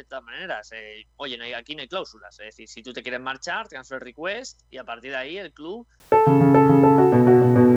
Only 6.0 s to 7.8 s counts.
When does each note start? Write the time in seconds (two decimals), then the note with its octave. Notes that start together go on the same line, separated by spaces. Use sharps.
6.12 A4
6.27 C#3
6.41 C#3
6.54 A4
6.69 C#3
6.83 A4
6.98 F#4
7.12 B2
7.27 F#4
7.41 B2
7.56 B2